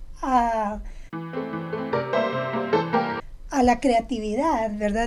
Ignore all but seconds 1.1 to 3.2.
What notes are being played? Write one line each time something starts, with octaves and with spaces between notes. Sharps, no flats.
E3
A3 C4
E3
A3 C4
C3 A#4 D5
G3 A#3 C5 E5
C3
G3 A#3
E3 A4 C5
G3 A#3 G4 A#4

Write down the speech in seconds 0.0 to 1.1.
a,